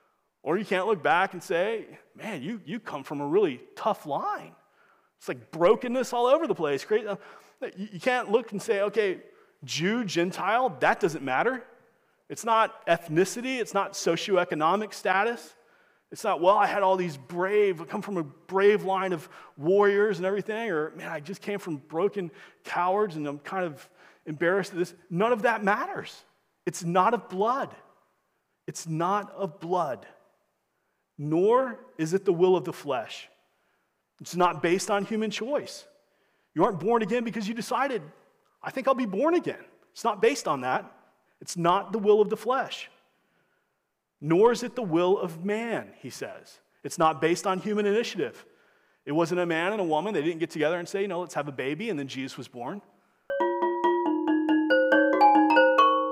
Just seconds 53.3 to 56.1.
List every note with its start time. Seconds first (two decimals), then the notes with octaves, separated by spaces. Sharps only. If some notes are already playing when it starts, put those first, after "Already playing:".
Already playing: C#5
53.40 F4
53.62 F4
53.84 F4
54.06 D#4
54.27 D#4
54.49 D#4
54.70 C5
54.92 D#4 C#5
55.13 F#4
55.21 G#5
55.35 D#4
55.50 A#5
55.56 C5
55.78 A#4 C#6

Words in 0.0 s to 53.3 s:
Or you can't look back and say, man, you, you come from a really tough line. It's like brokenness all over the place. Uh, you can't look and say, okay, Jew, Gentile, that doesn't matter. It's not ethnicity, it's not socioeconomic status. It's not, well, I had all these brave, I come from a brave line of warriors and everything, or man, I just came from broken cowards and I'm kind of embarrassed of this. None of that matters. It's not of blood. It's not of blood, nor is it the will of the flesh. It's not based on human choice. You aren't born again because you decided, I think I'll be born again. It's not based on that. It's not the will of the flesh. Nor is it the will of man, he says. It's not based on human initiative. It wasn't a man and a woman. They didn't get together and say, you know, let's have a baby, and then Jesus was born.